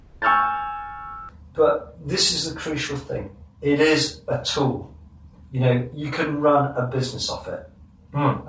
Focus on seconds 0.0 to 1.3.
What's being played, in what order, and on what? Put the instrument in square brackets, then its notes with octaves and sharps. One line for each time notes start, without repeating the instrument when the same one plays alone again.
[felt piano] G#5 C#6 E6 F6 G6 A6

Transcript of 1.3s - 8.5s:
But this is the crucial thing. It is a tool. You know, you can run a business off it Mm.